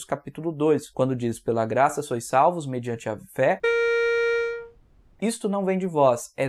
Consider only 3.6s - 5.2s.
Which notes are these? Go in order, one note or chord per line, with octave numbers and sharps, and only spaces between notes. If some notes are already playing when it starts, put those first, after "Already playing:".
A#4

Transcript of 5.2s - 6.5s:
Isto não vem de vós, é